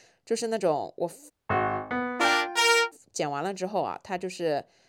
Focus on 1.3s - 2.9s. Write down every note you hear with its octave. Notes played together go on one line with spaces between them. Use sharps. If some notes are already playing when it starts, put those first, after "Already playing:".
G#1 F#4
B3
D4 F4 A#4 G5
A#4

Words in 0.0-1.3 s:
就是那种我